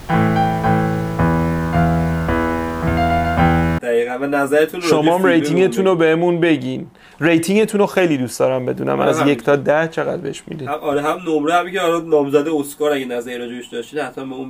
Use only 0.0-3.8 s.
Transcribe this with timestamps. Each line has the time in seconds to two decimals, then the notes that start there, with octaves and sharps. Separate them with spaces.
0.09 A2 E3 G5
0.36 G5
0.64 A2 E3 G5
1.19 E2 E3
1.73 E2 E3 F5
2.28 E2 E3
2.82 E2 E3
2.97 F5
3.10 F5
3.24 F5
3.37 E2 E3 G5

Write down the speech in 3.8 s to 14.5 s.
دقیقا و نظرتون شما هم ریتینگتون رو بهمون بگین. rating تون رو خیلی دوست دارم بدونم از یک تا ده چقدر بهش میدین. آره هم نمره هم که آره نامزد اسکار اگه نظری راجعش داشتین حتما به اون